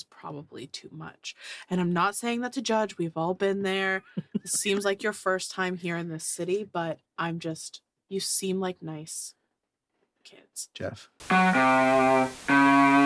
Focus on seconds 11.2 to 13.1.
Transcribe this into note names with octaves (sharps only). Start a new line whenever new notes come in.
F#3
C3
C#3